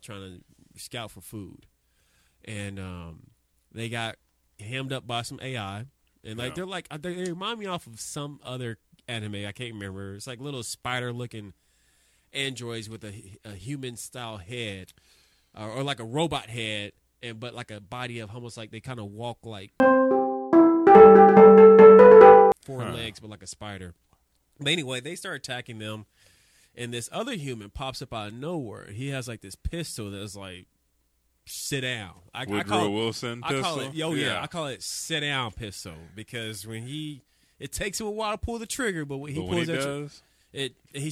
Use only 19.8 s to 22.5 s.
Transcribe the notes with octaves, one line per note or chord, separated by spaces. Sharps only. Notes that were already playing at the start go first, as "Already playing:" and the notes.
Already playing: C4 C5
G4
E4
G4
G3 A4
G4
G4
G3 A4
A4
G3 A4
B4
A4
G4 B4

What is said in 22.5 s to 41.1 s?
four Huh. legs, but like a spider. But anyway, they start attacking them, and this other human pops up out of nowhere. He has like this pistol that's like, sit down. I, I Woodrow call it, Wilson I call pistol? it, yo, yeah. Yeah. I call it sit down pistol because when he, it takes him a while to pull the trigger, but when he but when pulls he that, tr- it he